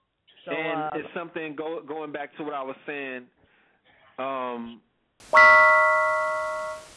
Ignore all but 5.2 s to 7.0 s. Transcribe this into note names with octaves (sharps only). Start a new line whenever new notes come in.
D#5 A#5 C#6 E6 F6 B6